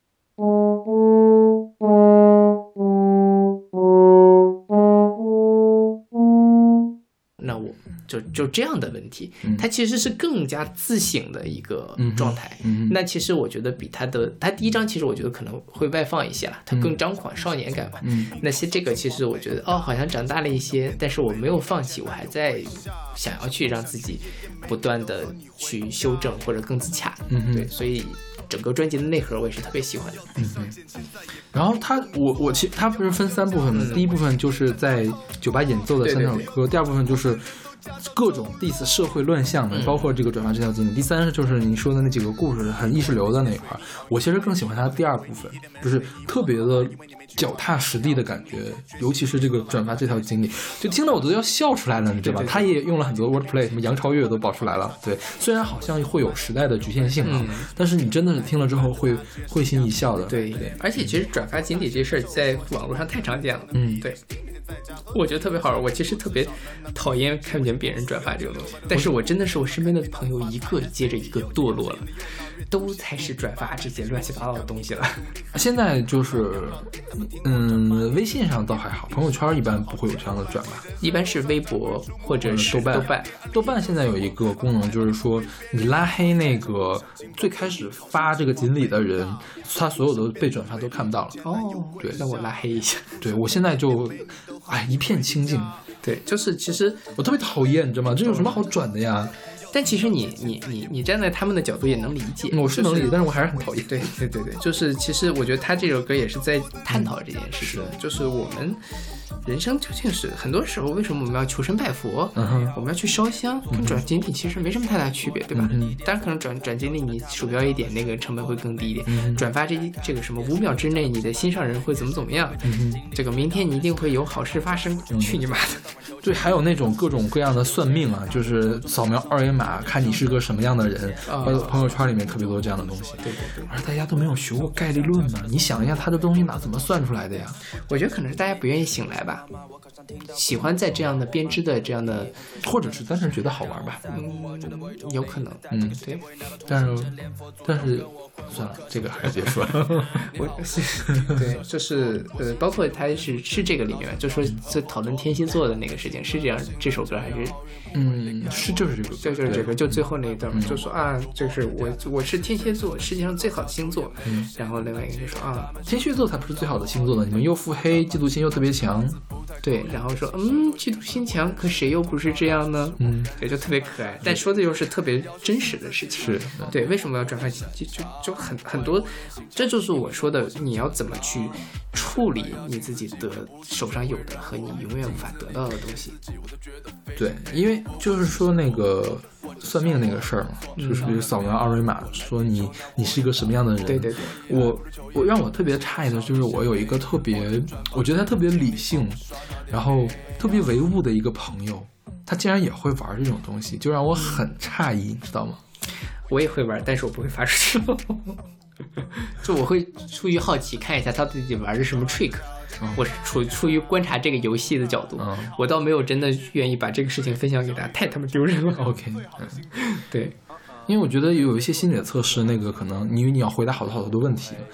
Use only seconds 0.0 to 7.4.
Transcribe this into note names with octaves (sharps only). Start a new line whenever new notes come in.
G#3
A3
G#3
G3
F#3
G#3
A3
A#3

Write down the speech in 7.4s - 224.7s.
那我就就这样的问题，他其实是更加自省的一个嗯状态。嗯那其实我觉得比他的他第一章其实我觉得可能会外放一些了，它更张狂、少年感嘛。嗯那些这个其实我觉得哦，好像长大了一些，但是我没有放弃，我还在想要去让自己不断的去修正或者更自洽。嗯对，所以整个专辑的内核我也是特别喜欢的。嗯然后他，我我其实他不是分三部分的，第一部分就是在酒吧演奏的三首对对。歌，第二部分就是 各种 diss 社会乱象的，包括这个转发这条经历。第三就是你说的那几个故事很意识流的那一块儿，我其实更喜欢他的第二部分，就是特别的脚踏实地的感觉，尤其是这个转发这条经历，就听得我都要笑出来了，你知道吧？他也用了很多 wordplay，什么杨超越都爆出来了。对，虽然好像会有时代的局限性啊，但是你真的是听了之后会会心一笑的。对对，而且其实转发锦鲤这事儿在网络上太常见了。嗯对，我觉得特别好玩。我其实特别讨厌看见别人转发这个东西，但是我真的是我身边的朋友一个接着一个堕落了，都开始转发这些乱七八糟的东西了。现在就是，嗯，微信上倒还好，朋友圈一般不会有这样的转吧。一般是微博或者是豆瓣，豆瓣，豆瓣现在有一个功能，就是说你拉黑那个最开始发这个锦鲤的人，他所有的被转发都看不到了。哦，对那我拉黑一下。对我现在就，哎，一片清静。对，就是其实我特别讨厌，你知道吗？这有什么好转的呀？但其实你你你你站在他们的角度也能理解，我是能理解，但是我还是很讨厌。对对对对，就是其实我觉得他这首歌也是在探讨这件事情，就是我们人生究竟是很多时候为什么我们要求神拜佛，嗯我们要去烧香，跟转经历其实没什么太大区别，对吧？嗯当然可能转转经历你鼠标一点，那个成本会更低一点。嗯转发这一这个什么五秒之内你的心上人会怎么怎么样，嗯这个明天你一定会有好事发生，去你妈的！对，还有那种各种各样的算命啊，就是扫描二维码看你是个什么样的人，呃朋友圈里面特别多这样的东西。对对对。而大家都没有学过概率论呢，你想一下，他的东西哪怎么算出来的呀？我觉得可能是大家不愿意醒来吧，喜欢在这样的编织的这样的，或者是单纯觉得好玩吧？嗯，有可能，嗯，对，但是但是算了，这个还是别说了。我对，就是呃，包括他是是这个里面，就说在讨论天蝎座的那个事情，是这样，这首歌还是嗯，是就是这个，对就是这个，就最后那一段就说啊，就是我我是天蝎座，世界上最好的星座，嗯然后另外一个就说啊，天蝎座才不是最好的星座呢，你们又腹黑，嫉妒心又特别强。对，然后说嗯，嫉妒心强，可谁又不是这样呢？嗯，对，就特别可爱，但说的又是特别真实的事情。是对，为什么要转发？就就就很很多，这就是我说的，你要怎么去处理你自己得手上有的和你永远无法得到的东西。对，因为就是说那个算命那个事儿嘛，就是比如扫描二维码，说你你是一个什么样的人。对对对，我我让我特别诧异的就是我有一个特别，我觉得他特别理性，然后特别唯物的一个朋友，他竟然也会玩这种东西，就让我很诧异，你知道吗？我也会玩，但是我不会发出去。就我会出于好奇看一下他自己玩的什么 trick，、我是出出于观察这个游戏的角度，嗯我倒没有真的愿意把这个事情分享给大家，太他妈丢人了。OK，嗯，对，因为我觉得有一些心理的测试，那个可能因为你要回答好多好多的问题，